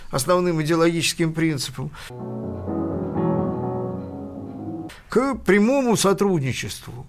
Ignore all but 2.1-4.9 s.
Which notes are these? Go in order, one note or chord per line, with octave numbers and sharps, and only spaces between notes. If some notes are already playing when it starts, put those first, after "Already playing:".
Already playing: B2
F#3 A3
F#1
F#2 E3 G#3 B3
E1
E2 B2 F#3
B2
F#3 B3
F#2
C#3 G#3
G#1
G#2 E3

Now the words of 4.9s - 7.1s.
к прямому сотрудничеству.